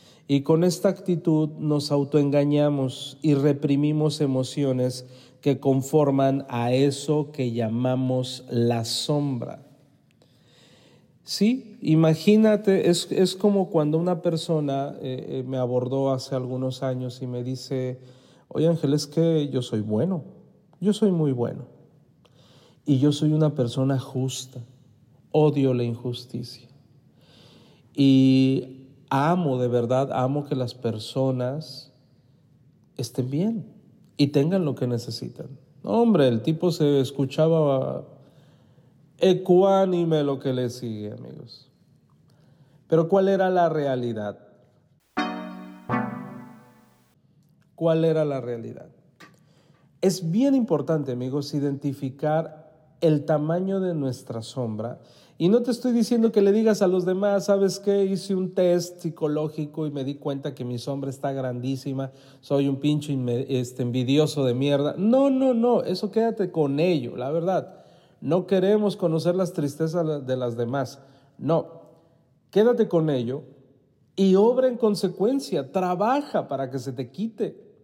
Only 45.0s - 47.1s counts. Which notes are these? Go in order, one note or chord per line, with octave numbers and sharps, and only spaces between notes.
F#3 A#3 D4 D#5
B2 D3 G3 A3 B3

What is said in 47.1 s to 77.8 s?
¿Cuál era la realidad? Es bien importante, amigos, identificar el tamaño de nuestra sombra. Y no te estoy diciendo que le digas a los demás, ¿sabes qué? Hice un test psicológico y me di cuenta que mi sombra está grandísima, soy un pinche este, envidioso de mierda. No, no, no, eso quédate con ello, la verdad. No queremos conocer las tristezas de las demás. No, quédate con ello y obra en consecuencia, trabaja para que se te quite.